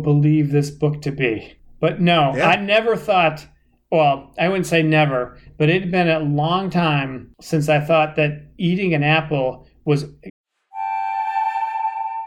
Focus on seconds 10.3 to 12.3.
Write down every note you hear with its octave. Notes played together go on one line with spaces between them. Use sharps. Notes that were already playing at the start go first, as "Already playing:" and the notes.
G5 A5